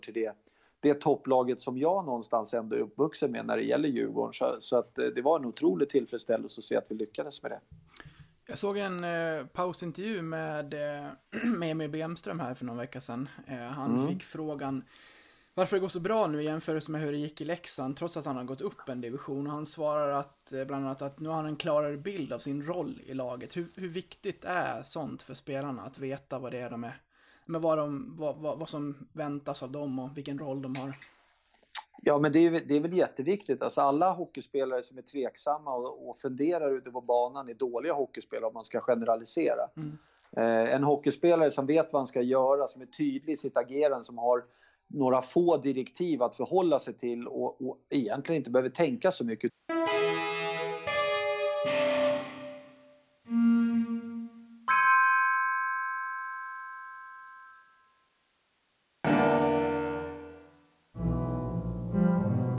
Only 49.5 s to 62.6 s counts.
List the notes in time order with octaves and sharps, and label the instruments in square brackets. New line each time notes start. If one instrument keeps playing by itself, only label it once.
[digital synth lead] E4
[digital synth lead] G#4 [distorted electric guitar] B4 E5
[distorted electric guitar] G#4 [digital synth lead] D5
[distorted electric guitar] C3 D4
[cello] A#3
[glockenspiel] C6 E6 G6 G#6 C#7 D#7
[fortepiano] E2 D3 A#3 D4
[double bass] B1 E3
A#1
F3 G3
G#2 B2